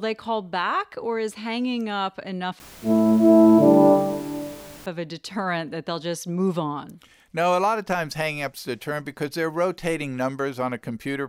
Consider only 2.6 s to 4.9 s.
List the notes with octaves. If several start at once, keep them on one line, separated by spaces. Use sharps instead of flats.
A2 A3 E4
A2 A3 E4
D3 G3 D4